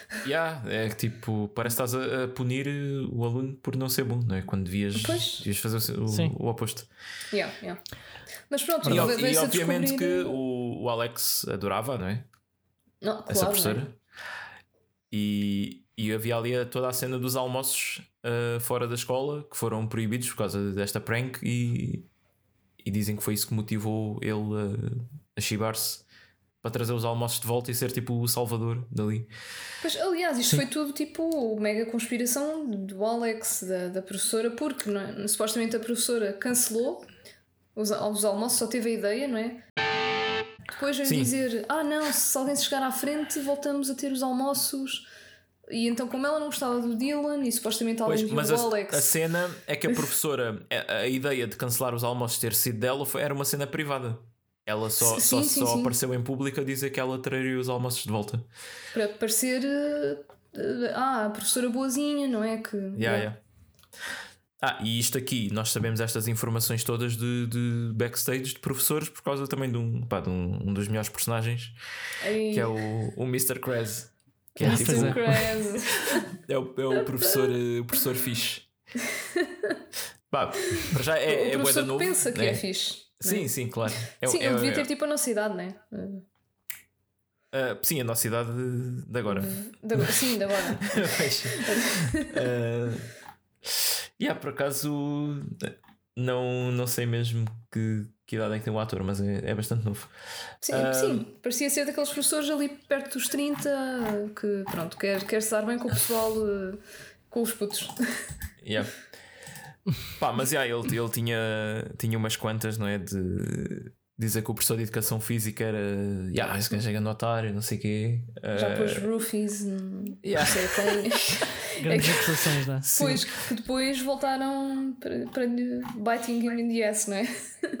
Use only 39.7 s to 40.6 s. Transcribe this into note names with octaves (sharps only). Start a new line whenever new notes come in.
A4 G5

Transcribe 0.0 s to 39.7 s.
Yeah, é tipo, parece que estás a, a, punir o aluno por não ser bom, não é? Quando devias, devias fazer o, o, o oposto. Yeah, yeah. Mas pronto, e, e, e obviamente descobrir... que o, o Alex adorava, não é? Não, claro, Essa professora. É? E, e havia ali toda a cena dos almoços uh, fora da escola que foram proibidos por causa desta prank e, e dizem que foi isso que motivou ele a, a chibar-se para trazer os almoços de volta e ser tipo o salvador dali. Pois, aliás, isto Sim. foi tudo tipo mega conspiração do Alex, da, da professora, porque é? supostamente a professora cancelou os, os almoços, só teve a ideia, não é?